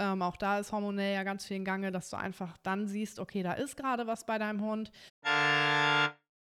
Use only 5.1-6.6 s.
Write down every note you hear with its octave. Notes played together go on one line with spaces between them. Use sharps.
D3 A#4 F5 A5 G#6